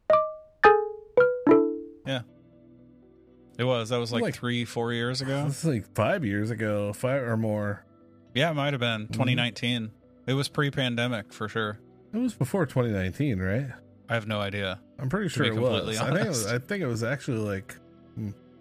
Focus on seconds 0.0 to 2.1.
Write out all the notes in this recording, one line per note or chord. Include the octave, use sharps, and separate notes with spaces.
D#5 D6
G#4 A4 G#5 D#6 G6 A6
B4 F6
D4 E4 A4